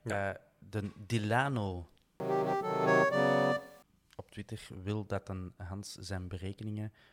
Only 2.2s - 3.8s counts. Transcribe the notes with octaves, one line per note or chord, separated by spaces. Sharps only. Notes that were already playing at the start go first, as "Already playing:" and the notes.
Already playing: C3 D#3 F#3
G4
G4
C3 D#3 F#3 A4
C#5
C#3 F#3 B3 D5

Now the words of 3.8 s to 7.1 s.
op Twitter wil dat een Hans zijn berekeningen